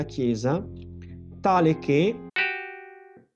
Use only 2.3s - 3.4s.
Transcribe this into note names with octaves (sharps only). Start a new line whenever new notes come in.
F#4 G4